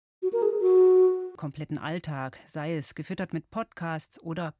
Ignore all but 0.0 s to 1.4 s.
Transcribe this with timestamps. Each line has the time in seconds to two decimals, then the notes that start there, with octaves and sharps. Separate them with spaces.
0.23 F#4
0.33 A#4
0.42 G#4
0.61 F#4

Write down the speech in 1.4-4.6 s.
kompletten Alltag, sei es gefüttert mit Podcasts oder